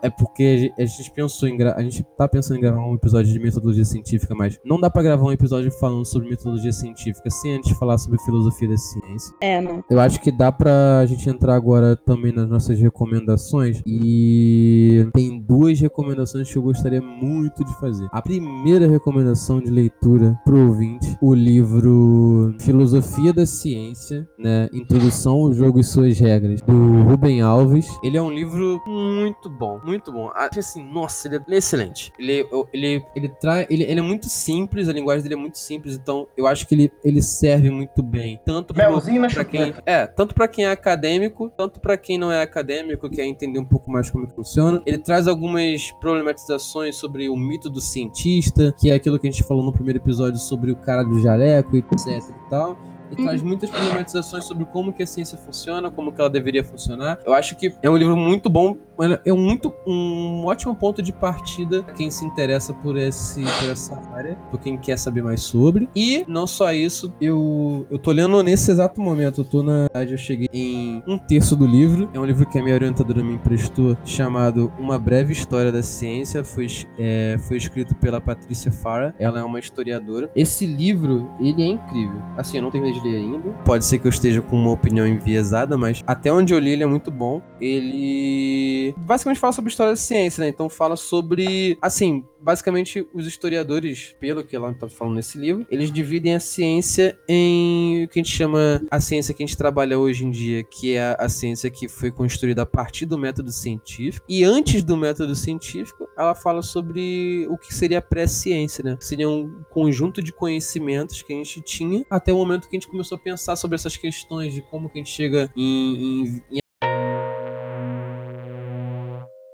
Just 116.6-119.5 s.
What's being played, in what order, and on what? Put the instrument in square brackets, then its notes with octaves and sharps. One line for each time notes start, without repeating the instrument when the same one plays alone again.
[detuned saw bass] B2 [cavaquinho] A#4 A#5 [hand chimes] C5 D#5